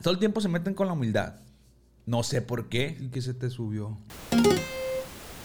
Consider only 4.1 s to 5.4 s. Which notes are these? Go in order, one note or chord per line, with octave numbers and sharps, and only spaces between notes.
A#3
A#4
G#4
F#4
C5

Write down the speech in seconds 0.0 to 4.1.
Todo el tiempo se meten con la humildad. No sé por qué. Y que se te subió.